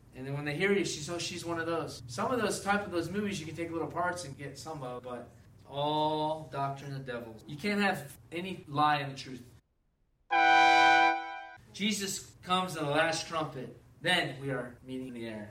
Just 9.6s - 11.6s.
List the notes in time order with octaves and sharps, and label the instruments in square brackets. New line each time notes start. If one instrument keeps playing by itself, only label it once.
[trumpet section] E4 B4 F#5 G5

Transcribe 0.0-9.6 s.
And then when they hear you, she's, oh, she's one of those. Some of those type of those movies, you can take little parts and get some of, but all doctrine of devils. You can't have any lie in the truth.